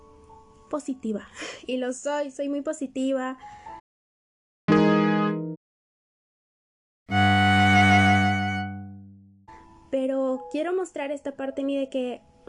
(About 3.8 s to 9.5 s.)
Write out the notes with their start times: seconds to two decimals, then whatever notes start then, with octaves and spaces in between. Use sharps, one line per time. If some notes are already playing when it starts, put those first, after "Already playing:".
4.68 E3 G#3 D#4 G#4 A#4
7.11 G2 F#5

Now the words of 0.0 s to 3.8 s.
positiva. Y lo soy, soy muy positiva.